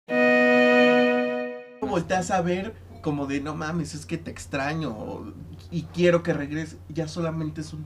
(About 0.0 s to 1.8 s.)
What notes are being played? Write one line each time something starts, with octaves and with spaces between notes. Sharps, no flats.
B3 D#5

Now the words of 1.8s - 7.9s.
no volteas a ver como de no mames, es que te extraño o- y quiero que regreses. Ya solamente es un